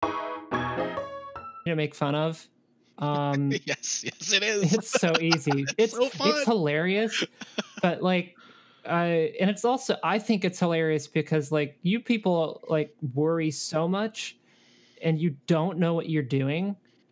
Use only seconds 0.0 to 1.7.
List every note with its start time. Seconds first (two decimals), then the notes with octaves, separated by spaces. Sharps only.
0.02 D#4 E4 G#4 B4 A#5 C#6
0.51 E2 B2 D#4 C#6 G#6
0.76 F3 C4 D#4 G#4 D#5 E5
0.97 C#5
1.36 E6